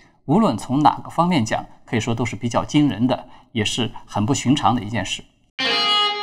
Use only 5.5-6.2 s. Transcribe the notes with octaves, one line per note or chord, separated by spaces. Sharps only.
C4
A#3
G#4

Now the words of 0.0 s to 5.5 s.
无论从哪个方面讲，可以说都是比较惊人的，也是很不寻常的一件事。